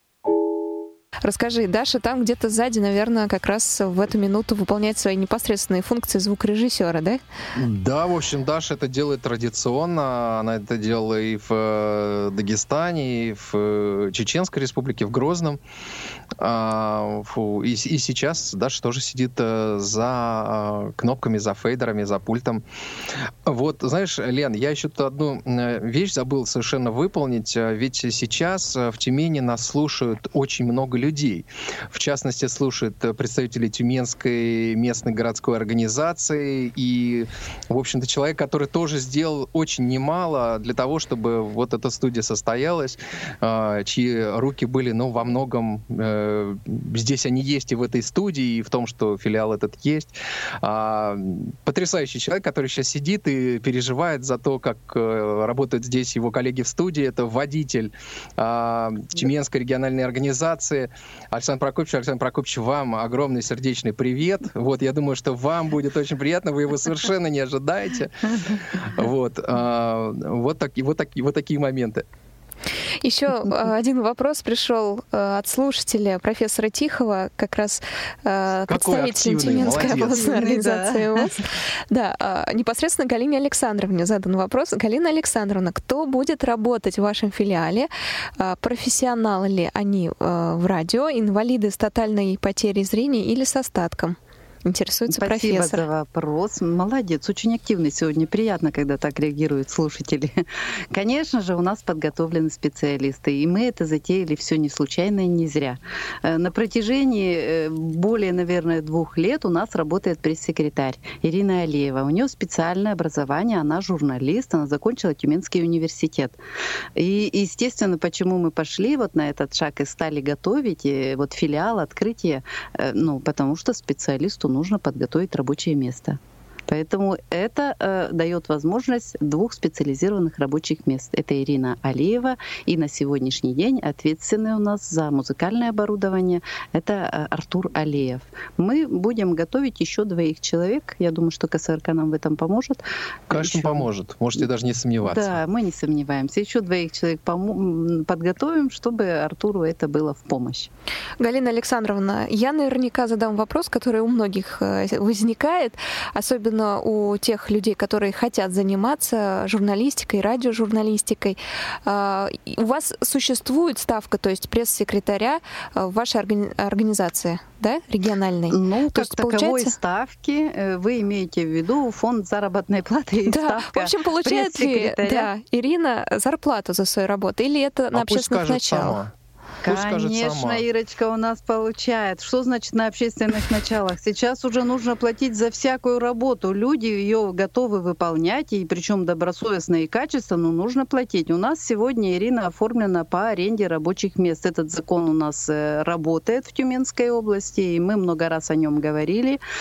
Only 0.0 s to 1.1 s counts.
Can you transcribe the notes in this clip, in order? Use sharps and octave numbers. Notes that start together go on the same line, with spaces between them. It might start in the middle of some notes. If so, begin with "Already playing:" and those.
E4 G#4 D5 G#5 A5